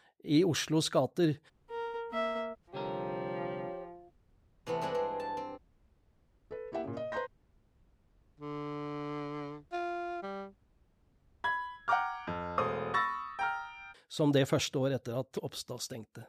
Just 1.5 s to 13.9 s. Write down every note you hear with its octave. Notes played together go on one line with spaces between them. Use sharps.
A#4
A#3 E5
C2 D3 F3 G4 A#4 C#5
C3 E3 A3 B3
G2 G#3 C4 D4 F#5
C4
A5
C4
A4 B4
A#3 E4 G4 E5 F#5
A#2 C#3
D#5
B4 C5 A#5 C6 G6 A#6
D3
F4
G3
B5 G#6
F#5 G5 A#5 D6 F6
F2
E1 A3 C5 D#6
B5 C#6 E6 A6 A#6
G5 A#5 F6